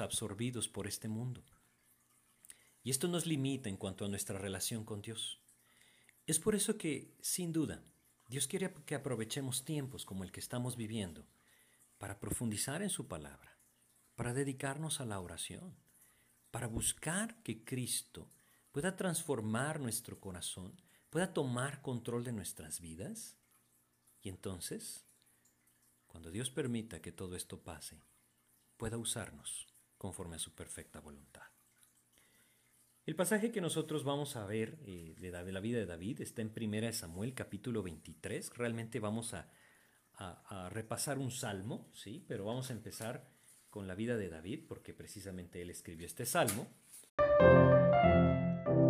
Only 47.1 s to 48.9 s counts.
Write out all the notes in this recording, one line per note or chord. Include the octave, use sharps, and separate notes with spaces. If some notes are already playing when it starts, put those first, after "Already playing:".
D5
F2 C3 F3 C5
D5
D5
F5
F2 C3 F3 E5
C3 E3 D5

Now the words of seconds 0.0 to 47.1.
absorbidos por este mundo. Y esto nos limita en cuanto a nuestra relación con Dios. Es por eso que, sin duda, Dios quiere que aprovechemos tiempos como el que estamos viviendo para profundizar en su palabra, para dedicarnos a la oración, para buscar que Cristo pueda transformar nuestro corazón, pueda tomar control de nuestras vidas y entonces cuando Dios permita que todo esto pase, pueda usarnos conforme a su perfecta voluntad. El pasaje que nosotros vamos a ver eh, de, la vida de David está en 1 Samuel capítulo 23. Realmente vamos a, repasar un salmo, ¿sí? pero vamos a empezar con la vida de David porque precisamente él escribió este salmo.